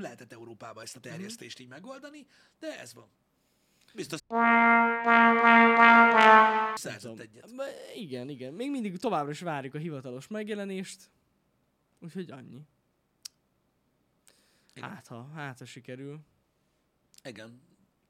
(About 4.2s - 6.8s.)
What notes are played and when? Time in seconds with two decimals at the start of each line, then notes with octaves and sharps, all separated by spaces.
4.32 A#3
5.06 A#3
5.41 A#3
5.77 A#3
6.13 A3